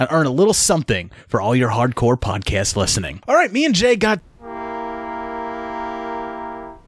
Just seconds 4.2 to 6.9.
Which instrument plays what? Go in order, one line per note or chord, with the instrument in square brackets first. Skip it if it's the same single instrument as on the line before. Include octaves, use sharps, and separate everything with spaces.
[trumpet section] A#3 E4 G4 A#4